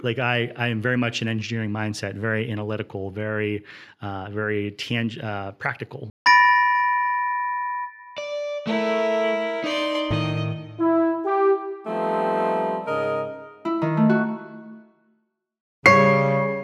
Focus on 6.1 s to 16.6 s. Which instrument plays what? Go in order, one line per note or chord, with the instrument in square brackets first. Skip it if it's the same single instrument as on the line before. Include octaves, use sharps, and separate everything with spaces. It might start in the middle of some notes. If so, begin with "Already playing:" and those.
[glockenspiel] B5 A6 A#6 D7
[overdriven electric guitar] D5
[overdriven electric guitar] A3 [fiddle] E4 A#4
[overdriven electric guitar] D#4 [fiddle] D5 C6
[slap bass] A2 D#3 [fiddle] D#5
[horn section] E4
G4
F3 G3 A3 B3 C4 D#4
G#2 C#3 A#4 D#5
[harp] E4
D#3
A3
F#4
[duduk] C#3 [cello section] G3 [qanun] C#5 [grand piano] C7